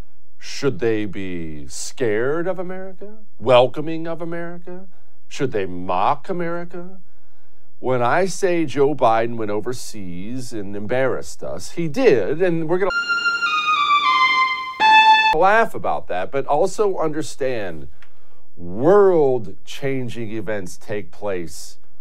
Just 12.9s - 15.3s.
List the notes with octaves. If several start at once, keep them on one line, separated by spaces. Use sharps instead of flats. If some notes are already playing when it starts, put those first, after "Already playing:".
Already playing: F6
D#6
D6
C6
A5